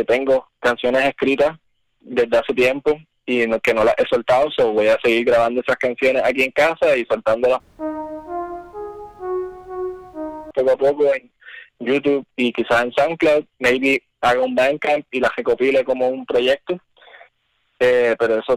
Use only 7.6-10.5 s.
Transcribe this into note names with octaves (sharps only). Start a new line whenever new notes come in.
D#4
F4
G#4
F#4
F#4
D#4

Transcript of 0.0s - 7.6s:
tengo canciones escritas desde hace tiempo y no, que no las he soltado, so voy a seguir grabando esas canciones aquí en casa y soltándolas